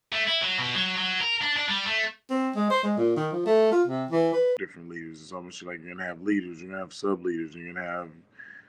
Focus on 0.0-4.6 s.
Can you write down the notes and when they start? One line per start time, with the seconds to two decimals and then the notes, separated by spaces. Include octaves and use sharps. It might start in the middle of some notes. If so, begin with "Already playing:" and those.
0.12 A3
0.28 E4
0.41 F#3
0.58 B2
0.75 F#3
0.98 F#3
1.21 A#4
1.42 D4
1.57 D4
1.69 G3
1.87 A3
2.30 C4
2.56 G#3
2.70 C5
2.83 G#3
2.98 A#2
3.16 D#3
3.32 F3
3.46 A3
3.72 F4
3.87 C3
4.11 E3
4.34 B4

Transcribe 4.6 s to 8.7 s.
different leaders. It's almost like you're gonna have leaders, you're gonna have sub leaders, you're gonna have